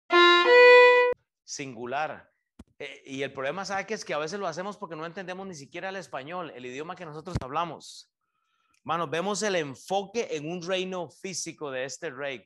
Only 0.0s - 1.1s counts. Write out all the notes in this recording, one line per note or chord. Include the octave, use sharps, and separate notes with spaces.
F4
B4